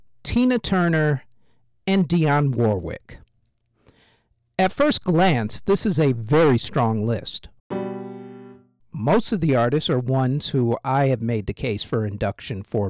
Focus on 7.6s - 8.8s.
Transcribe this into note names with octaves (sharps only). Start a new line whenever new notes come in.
B2 G3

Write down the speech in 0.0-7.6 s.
Tina Turner, and Dionne Warwick. At first glance, this is a very strong list.